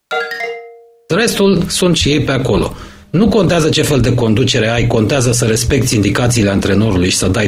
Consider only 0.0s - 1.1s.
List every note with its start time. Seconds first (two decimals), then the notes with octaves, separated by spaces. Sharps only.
0.11 A#4 D#5 F#5 F6
0.21 G#6
0.31 A#6
0.40 A#4 F5 C7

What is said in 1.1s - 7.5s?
Restul sunt și ei pe acolo. Nu contează ce fel de conducere ai, contează să respecti indicațiile antrenorului și să dai